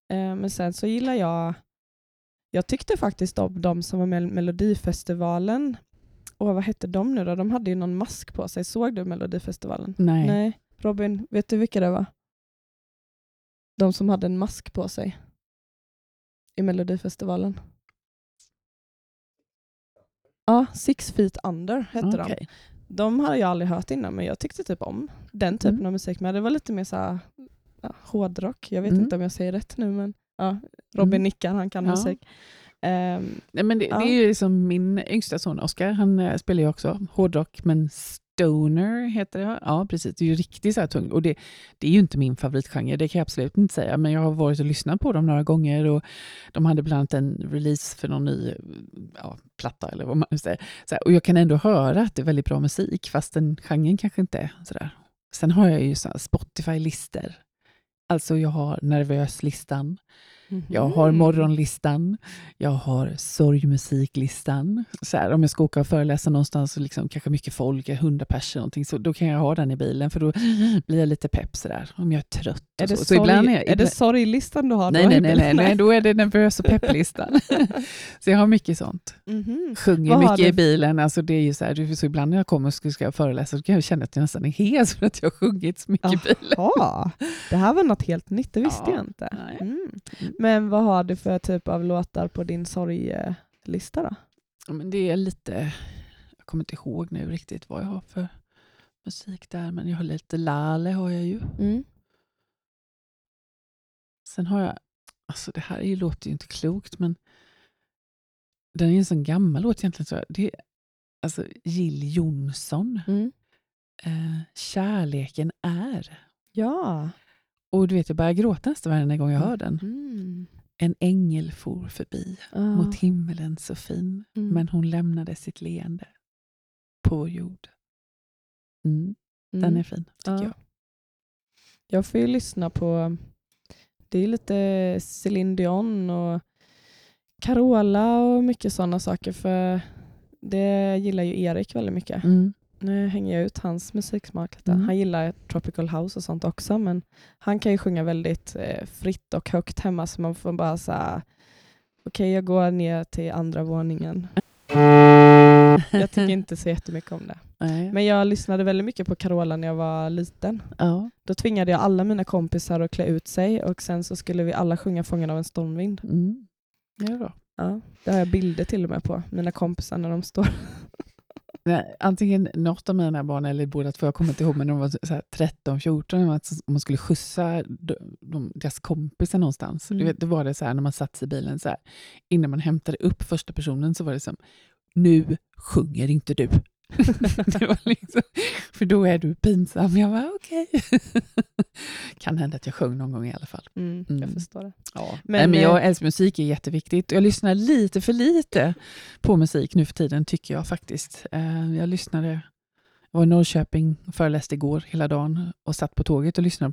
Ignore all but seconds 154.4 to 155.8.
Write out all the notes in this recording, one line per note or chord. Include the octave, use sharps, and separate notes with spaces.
D3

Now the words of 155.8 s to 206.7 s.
Jag tycker inte så jättemycket om det. Nej. Men jag lyssnade väldigt mycket på Carola när jag var liten. ja. Då tvingade jag alla mina kompisar att klä ut sig och sen så skulle vi alla sjunga Fången av en stormvind. Mm. Ja, då. Ja, det har jag bilder till och med på, mina kompisar när de står. Nej, antingen något av mina barn eller båda två, jag kommer inte ihåg, men de var så här 13-14, om man skulle skjutsa de, de, deras kompisar någonstans. Mm. Du vet, då var det så här när man satt i bilen, så här, innan man hämtade upp första personen så var det som, nu sjunger inte du. det var liksom, för då är du pinsam. Jag var okej. kan hända att jag sjöng någon gång i alla fall. Mm, Mm. Jag förstår det. Ja. Men, Men, Nej, men jag eh, älskar musik, är jätteviktigt. Jag lyssnar lite för lite på musik nu för tiden, tycker jag faktiskt. Eh, Jag lyssnade, jag var i Norrköping och föreläste igår hela dagen och satt på tåget och lyssnade